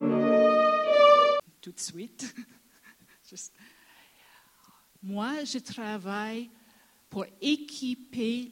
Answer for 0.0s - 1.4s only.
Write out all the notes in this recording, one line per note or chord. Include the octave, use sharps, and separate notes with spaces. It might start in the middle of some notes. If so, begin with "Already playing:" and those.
Already playing: D3 F#3 A#3 D4
D#5
D5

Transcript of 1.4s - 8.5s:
tout de suite. Moi, je travaille pour équiper